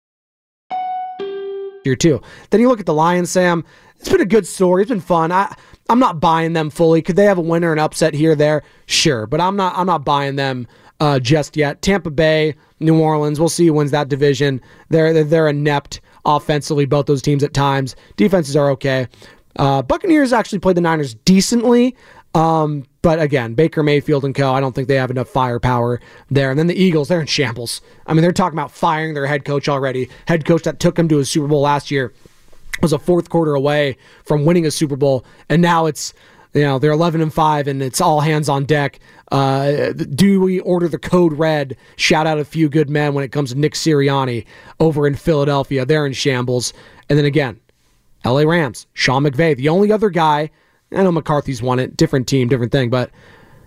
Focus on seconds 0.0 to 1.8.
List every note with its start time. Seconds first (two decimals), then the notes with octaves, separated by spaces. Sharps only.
0.71 F#5
1.20 G4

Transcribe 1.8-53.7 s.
year, too. Then you look at the Lions, Sam. It's been a good story. It's been fun. I, I'm not buying them fully. Could they have a winner and upset here or there? Sure. But I'm not I'm not buying them uh, just yet. Tampa Bay, New Orleans, we'll see who wins that division. They're, they're, they're inept offensively, both those teams at times. Defenses are okay. Uh, Buccaneers actually played the Niners decently. Um, but again, Baker Mayfield and co. I don't think they have enough firepower there. And then the Eagles, they're in shambles. I mean, they're talking about firing their head coach already. Head coach that took them to a Super Bowl last year was a fourth quarter away from winning a Super Bowl, and now it's you know they're 11 and 5 and it's all hands on deck. Uh, do we order the code red? Shout out a few good men when it comes to nick sirianni over in philadelphia. They're in shambles. And then again la rams sean mcvay the only other guy i know mccarthy's won it different team different thing but